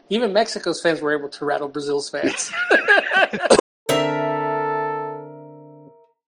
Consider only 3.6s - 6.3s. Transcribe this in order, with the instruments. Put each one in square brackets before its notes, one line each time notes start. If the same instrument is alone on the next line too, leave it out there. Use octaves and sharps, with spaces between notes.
[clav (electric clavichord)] D3 C4 D4 [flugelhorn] A4 [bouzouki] A#4 E5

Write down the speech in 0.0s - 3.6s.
even Mexico's fans were able to rattle Brazil's fans.